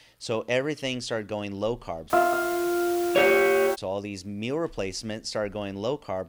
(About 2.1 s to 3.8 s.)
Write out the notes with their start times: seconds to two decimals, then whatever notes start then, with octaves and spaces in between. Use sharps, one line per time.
2.13 F4 E5 F5
2.33 F5
3.16 G4 C#5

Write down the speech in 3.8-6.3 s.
So all these meal replacements started going low carb.